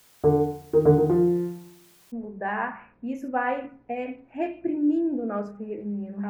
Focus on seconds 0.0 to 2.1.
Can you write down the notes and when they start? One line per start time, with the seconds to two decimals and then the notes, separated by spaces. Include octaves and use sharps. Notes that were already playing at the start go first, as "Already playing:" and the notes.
0.24 D3
0.73 D#3
0.85 D3
0.98 D#3
1.10 F3